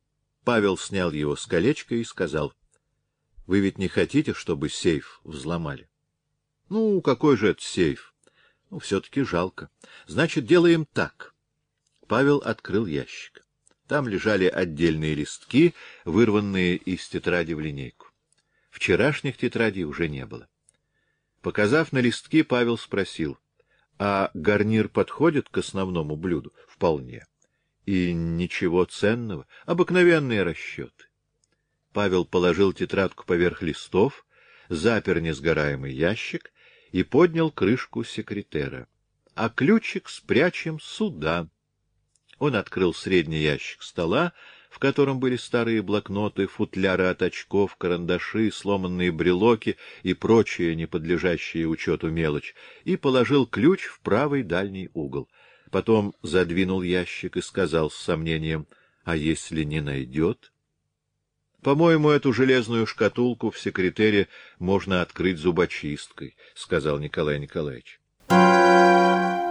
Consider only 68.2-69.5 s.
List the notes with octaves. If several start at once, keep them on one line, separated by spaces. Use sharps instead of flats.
F#3 C#4 F4 B4 F5 G5 G6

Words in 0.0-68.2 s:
Павел снял его с колечка и сказал,— Вы ведь не хотите, чтобы сейф взломали?— Ну, какой же это сейф? Ну, все-таки жалко. Значит, делаем так. Павел открыл ящик. Там лежали отдельные листки, вырванные из тетради в линейку. Вчерашних тетрадей уже не было. Показав на листки, Павел спросил, а гарнир подходит к основному блюду? Вполне. И ничего ценного, обыкновенные расчеты. Павел положил тетрадку поверх листов, запер несгораемый ящик и поднял крышку секретера. А ключик спрячем сюда. Он открыл средний ящик стола, в котором были старые блокноты, футляры от очков, карандаши, сломанные брелоки и прочие, не подлежащие учету мелочь, и положил ключ в правый дальний угол. Потом задвинул ящик и сказал с сомнением, «А если не найдет?» «По-моему, эту железную шкатулку в секретере можно открыть зубочисткой»,— сказал Николай Николаевич.